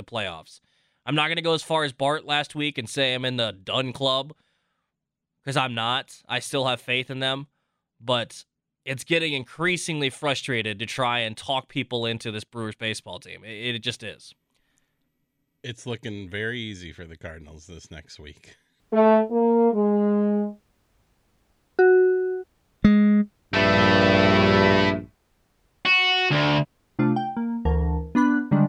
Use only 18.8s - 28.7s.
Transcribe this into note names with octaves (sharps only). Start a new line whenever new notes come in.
A3
A#3
G#3
F#4
G#3
A#1 G2 A3 E4
F#4
D2
C3 A3 D4 F4
G5
A#3
D2 E3 A#4 A5
B3 D4 B5 F#6
D3 D#3 G3 G#3 D4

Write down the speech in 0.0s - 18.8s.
playoffs. I'm not going to go as far as Bart last week and say I'm in the done club because I'm not. I still have faith in them, but it's getting increasingly frustrated to try and talk people into this Brewers baseball team. It, it just is. It's looking very easy for the Cardinals this next week.